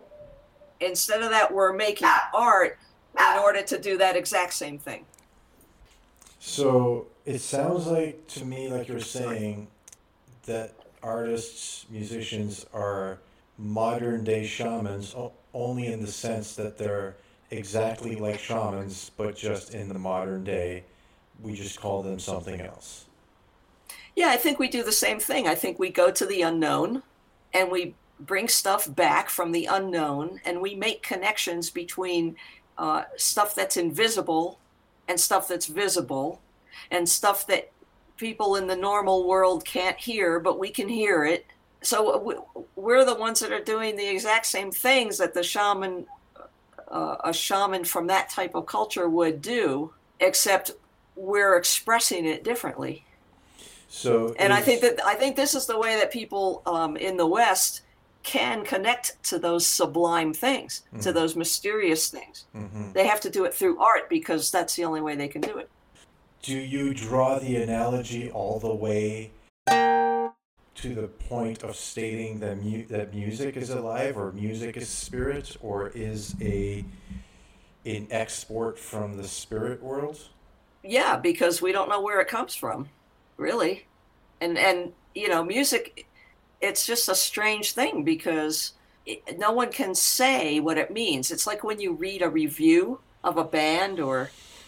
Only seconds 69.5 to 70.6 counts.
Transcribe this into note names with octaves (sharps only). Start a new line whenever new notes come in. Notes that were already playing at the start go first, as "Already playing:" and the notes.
A#3 G5